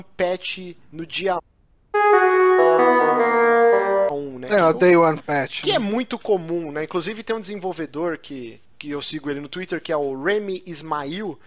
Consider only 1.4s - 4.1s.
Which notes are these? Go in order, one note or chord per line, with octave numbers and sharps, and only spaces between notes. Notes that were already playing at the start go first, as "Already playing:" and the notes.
G#4
F#4
E3
B3
D#3
A#3
G3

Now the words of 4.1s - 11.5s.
1, né? É, o Day One Patch. Que né? é muito comum, né? Inclusive tem um desenvolvedor que que eu sigo ele no Twitter, que é o Remy Ismail,